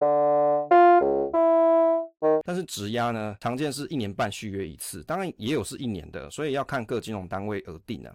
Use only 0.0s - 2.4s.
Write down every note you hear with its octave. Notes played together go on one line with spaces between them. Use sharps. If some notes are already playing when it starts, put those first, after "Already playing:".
D3
F4
C#2
E4
D#3